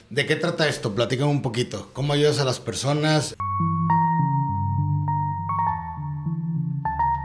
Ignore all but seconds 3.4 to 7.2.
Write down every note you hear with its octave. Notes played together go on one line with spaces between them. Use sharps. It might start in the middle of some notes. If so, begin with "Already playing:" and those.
Already playing: G2 C#6
E3
E3 A#5
C#3
G2
D3
G2 A#5
E3
C#6
A#5
E2 A5
D3
E3
C#3
D2 A5
A#5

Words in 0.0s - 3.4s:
¿De qué trata esto? Platícame un poquito. ¿Cómo ayudas a las personas?